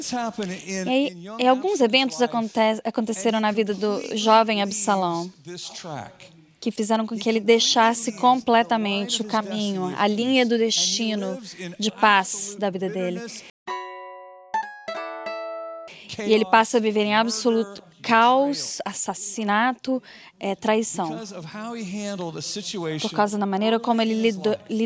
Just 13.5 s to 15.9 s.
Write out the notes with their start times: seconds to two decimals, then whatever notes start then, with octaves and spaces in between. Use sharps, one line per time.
13.67 F#4 C#5 B5
14.54 A5
14.63 G#5
14.88 E5
14.94 E4 A4 D5 F#5
15.26 E5